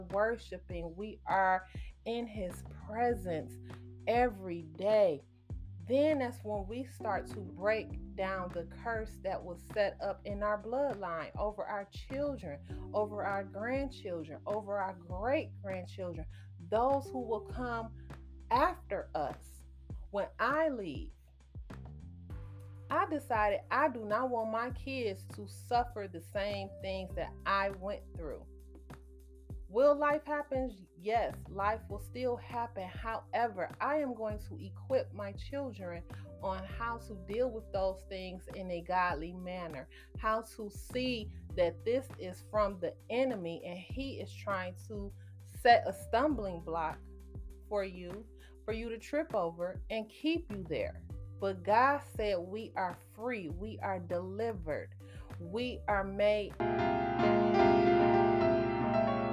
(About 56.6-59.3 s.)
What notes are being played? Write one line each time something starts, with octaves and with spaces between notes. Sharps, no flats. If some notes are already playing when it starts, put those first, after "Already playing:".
Already playing: C2 A#2 G#3 F4 G4 G#4
C2 F4
A#2 G#3 F4
G4
C2 F4
F4
A#2 G#3
G4
C2 E5
A#2 G#3
E5
C#5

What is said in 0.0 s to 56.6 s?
worshiping, we are in His presence every day. Then that's when we start to break down the curse that was set up in our bloodline over our children, over our grandchildren, over our great grandchildren, those who will come after us. When I leave, I decided I do not want my kids to suffer the same things that I went through. Will life happen? Yes, life will still happen. However, I am going to equip my children on how to deal with those things in a godly manner, how to see that this is from the enemy and he is trying to set a stumbling block for you, for you to trip over and keep you there. But God said we are free, we are delivered, we are made